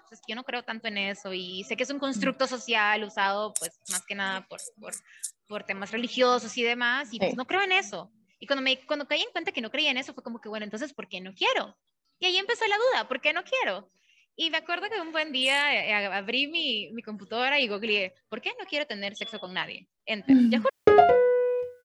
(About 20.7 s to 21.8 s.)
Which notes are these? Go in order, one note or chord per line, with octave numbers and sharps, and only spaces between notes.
G#4
F5
B4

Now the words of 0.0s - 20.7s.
pues es que yo no creo tanto en eso y sé que es un constructo social usado pues más que nada por, por, por temas religiosos y demás y pues no creo en eso. Y cuando, me, cuando caí en cuenta que no creía en eso fue como que, bueno, entonces, ¿por qué no quiero? Y ahí empezó la duda, ¿por qué no quiero? Y me acuerdo que un buen día eh, abrí mi, mi computadora y googleé, ¿por qué no quiero tener sexo con nadie? Enter, Yahoo